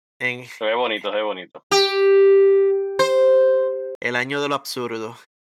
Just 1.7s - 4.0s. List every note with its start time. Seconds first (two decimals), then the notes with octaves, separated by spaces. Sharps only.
1.71 G4
2.99 C5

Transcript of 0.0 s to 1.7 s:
En, se ve bonito, se ve bonito.